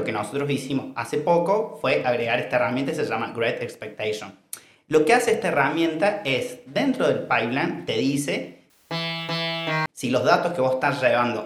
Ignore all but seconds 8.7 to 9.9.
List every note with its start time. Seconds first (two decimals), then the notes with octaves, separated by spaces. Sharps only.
8.91 E3
9.29 E3
9.67 D#3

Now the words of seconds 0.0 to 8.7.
que nosotros hicimos hace poco fue agregar esta herramienta que se llama Great Expectation. Lo que hace esta herramienta es, dentro del pipeline, te dice